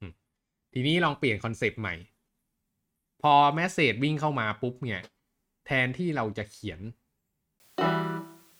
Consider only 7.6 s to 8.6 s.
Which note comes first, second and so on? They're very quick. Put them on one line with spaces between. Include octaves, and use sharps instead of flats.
F#4 E3 G3